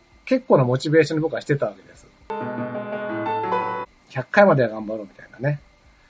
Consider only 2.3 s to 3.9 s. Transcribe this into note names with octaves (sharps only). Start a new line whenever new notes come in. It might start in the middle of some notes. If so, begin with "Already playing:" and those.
Already playing: G#3 A4 A5
B2
B2
G#3
G#3
A2
A2 A4 A5
F#3
B4 B5
F#3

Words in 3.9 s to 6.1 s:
100回までは頑張ろうみたいなね。